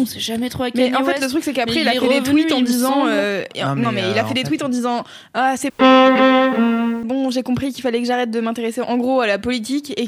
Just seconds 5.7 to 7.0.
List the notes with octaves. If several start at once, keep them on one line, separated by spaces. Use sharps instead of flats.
C4
C4
A#3